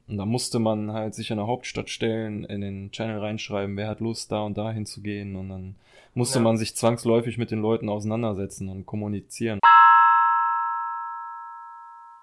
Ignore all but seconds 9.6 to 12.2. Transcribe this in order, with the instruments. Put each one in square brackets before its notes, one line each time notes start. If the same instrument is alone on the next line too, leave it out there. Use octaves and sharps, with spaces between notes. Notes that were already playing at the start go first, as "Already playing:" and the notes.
[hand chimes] A#5 C6 E6 G#6